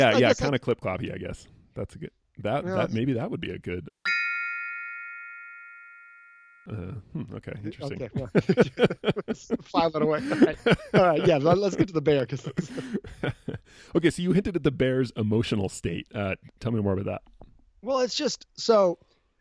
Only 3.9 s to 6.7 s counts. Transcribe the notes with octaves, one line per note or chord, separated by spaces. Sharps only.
F6 A6 A#6 C7 C#7 D#7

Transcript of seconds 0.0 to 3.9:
yeah, I yeah, kind of clip cloppy. I guess that's a good. That Yeah, that maybe that would be a good.